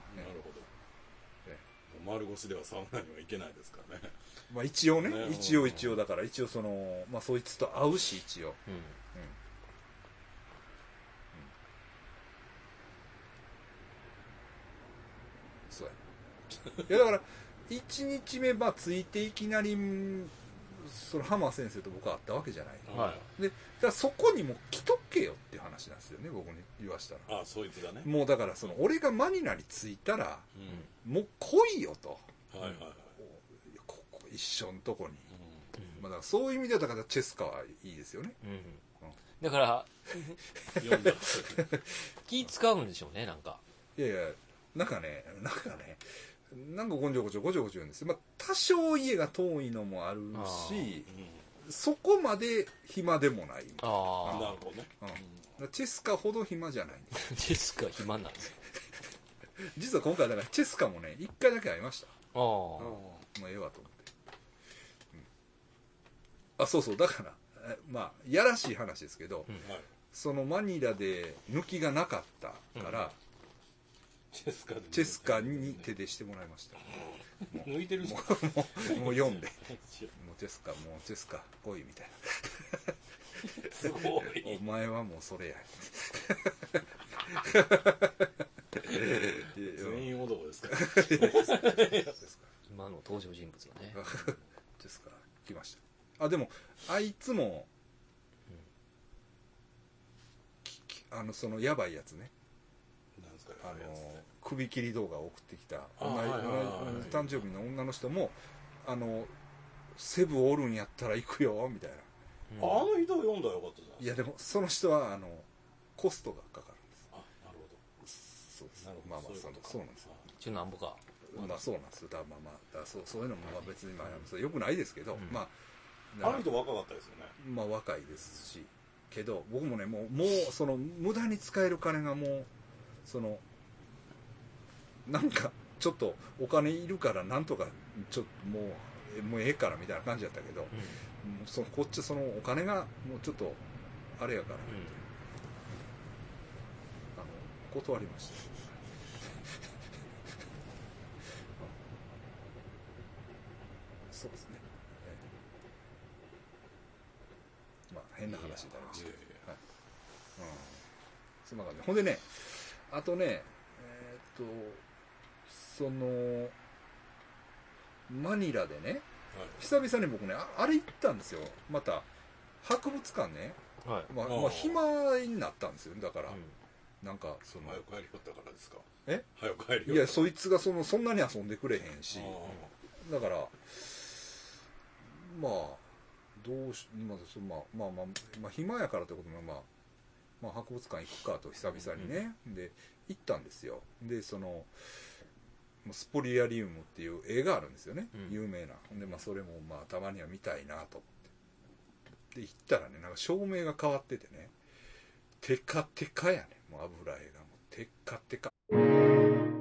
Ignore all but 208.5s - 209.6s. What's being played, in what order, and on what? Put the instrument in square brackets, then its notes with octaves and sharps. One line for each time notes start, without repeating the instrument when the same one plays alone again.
[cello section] A#2 C#3 D#4 [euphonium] G#4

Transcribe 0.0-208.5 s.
ねうんなるほどえもう丸腰ではサウナには行けないですからねまあ一応ね、ね一応一応、だから一応その、まあそいつと会うし、一応。うん。うん。うんそうや。いやだから、一日目、まあついていきなり、その浜先生と僕は会ったわけじゃない。はい。で、だからそこにも来とけよっていう話なんですよね、僕に言わしたら。あそいつがねもうだからその、俺がマニラに着いたら、うんもう来いよと。はいはいはいここ一緒のとこに。うまあだからそういう意味では、だからチェスカはいいですよね。うん。だから、ん読んだ気使うんでしょうね、なんか。いやいや、なんかね、なんかね、なんかごちょごちょごちょごちょ言うんですよ。まあ多少家が遠いのもあるし、そこまで暇でもない。ああ。なるほどねうんチェスカほど暇じゃないんです。ジェスカ暇なんで。実は今回だからチェスカもね、一回だけ会いました。ああ。もうええわと思って。うんあ、そうそう、だから、えまあ、やらしい話ですけど、うんはいそのマニラで抜きがなかったから、チェスカでチェスカに手でしてもらいました。抜いてるもう、もう読んで。す もうチェスカ、もうチェスカ、来いみたいごな。おい前はもうそれや。全員男ですか今の登場人物がね。チェスカ、来ました。あ、でも、あいつも、あの、その、やばいやつね。なんですか？あの、首切り動画を送ってきた、同じ誕生日の女の人も、あの、セブおるんやったら行くよ、みたいな。あの人読んだらよかったじゃないいや、でも、その人は、あの、コストがかかるんです。あなるほそうです。どなるほどまあまあ、そうそうなんですよ。一応なんぼか。まあそうなんですよ。だまあまあ、だそうそういうのもまあ別にまあ、それ良くないですけど、うんまあ、あの人若かったですよねまあ若いですし、けど、僕もね、もう、もう、その、無駄に使える金がもう、その、なんか、ちょっと、お金いるから、なんとか、ちょっと、もう、えもうええから、みたいな感じだったけど、もうその、こっち、その、お金が、もうちょっと、あれやから、うん。あの、断りました。そうですね。ええまあ、変な話になりましたけど。はい。うん。そんな感じ。ほんでね、あとね、えーっと、その、マニラでね、はい久々に僕ね、ああれ行ったんですよ。また、博物館ね。はい。まあ、まあ、暇になったんですよ。だから、うんなんか、その、早く帰りよったからですか？え？早く帰りよったいや、そいつがその、そんなに遊んでくれへんし、あだから、まあ、どうし、まあ、そまあ、まあ、まあ、まあ、暇やからってことも、まあ、まあ、博物館行くかと久々にね、で、行ったんですよ。で、その、スポリアリウムっていう映画あるんですよね。うん有名な。で、まあ、それも、まあ、たまには見たいなと思って。で、行ったらね、なんか照明が変わっててね、テカテカやね。もう油絵がもうテカテカ。